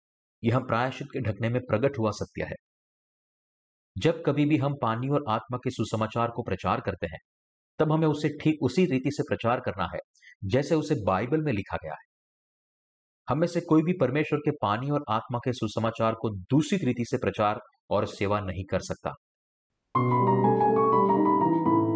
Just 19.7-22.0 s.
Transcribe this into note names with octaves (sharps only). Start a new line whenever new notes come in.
B2 C6
B5
G3
A#5
A3 G#5
G#5
A3
C#6
G3 B5
A#5
D#4
B5
E3 A#5
A2 B5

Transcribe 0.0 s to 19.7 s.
यह प्रायश्चित के ढकने में प्रकट हुआ सत्य है। जब कभी भी हम पानी और आत्मा के सुसमाचार को प्रचार करते हैं, तब हमें उसे ठीक उसी रीति से प्रचार करना है, जैसे उसे बाइबल में लिखा गया है। हमें से कोई भी परमेश्वर के पानी और आत्मा के सुसमाचार को दूसरी रीति से प्रचार और सेवा नहीं कर सकता।